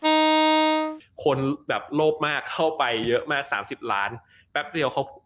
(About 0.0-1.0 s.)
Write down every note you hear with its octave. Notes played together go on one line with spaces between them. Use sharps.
D#4